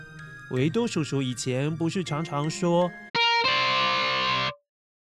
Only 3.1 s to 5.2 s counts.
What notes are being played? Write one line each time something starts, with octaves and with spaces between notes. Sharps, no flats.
A#4
C5 D5